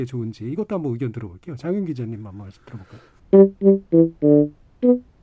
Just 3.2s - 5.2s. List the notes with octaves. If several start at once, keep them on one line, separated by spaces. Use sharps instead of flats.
G3
G3
E3
D3
B3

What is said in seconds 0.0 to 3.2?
좋은지 이것도 한번 의견 들어볼게요. 장윤 기자님 한번 말씀 들어볼까요?